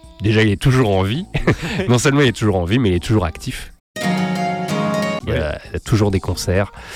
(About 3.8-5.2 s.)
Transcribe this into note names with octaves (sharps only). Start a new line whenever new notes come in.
D#5
F2 D#3 F#3 C#4 F5
F#5
F5
F2 D#3 G#3 C#4 D#5
D#5
C#5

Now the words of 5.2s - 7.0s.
Il, y a, toujours des concerts.